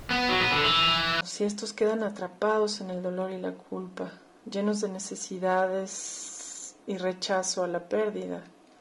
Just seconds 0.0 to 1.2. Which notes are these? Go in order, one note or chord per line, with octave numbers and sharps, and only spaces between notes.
B3
F#3
B3
D3
E3